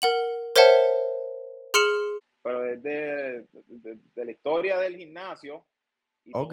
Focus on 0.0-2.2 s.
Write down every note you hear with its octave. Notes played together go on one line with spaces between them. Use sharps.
A#4 F#5 F#7
A#4 C5 C#5 E5 F#5 A5
G#4 C6 F6 C#7 E7 F#7